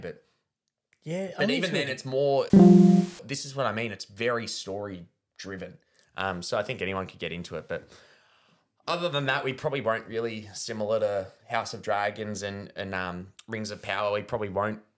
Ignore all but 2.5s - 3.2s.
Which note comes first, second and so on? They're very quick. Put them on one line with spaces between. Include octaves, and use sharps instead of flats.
G3 F3 F4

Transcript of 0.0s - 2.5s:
But Yeah, but even then, it's more.